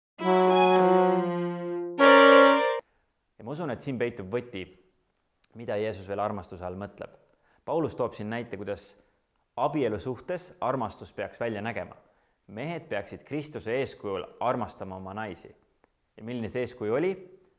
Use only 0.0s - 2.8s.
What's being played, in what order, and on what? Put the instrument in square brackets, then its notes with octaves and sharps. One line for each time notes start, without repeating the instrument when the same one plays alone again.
[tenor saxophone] F#3 [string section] E4
[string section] G#5
F3
[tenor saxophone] C#4 [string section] A#4 C5 D5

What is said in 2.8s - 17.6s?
Ja ma usun, et siin peitub võti, mida Jeesus veel armastuse all mõtleb. Paulus toob siin näite, kuidas abielu suhtes armastus peaks välja nägema. mehed peaksid Kristuse eeskujul armastama oma naisi. ja milline see eeskuju oli?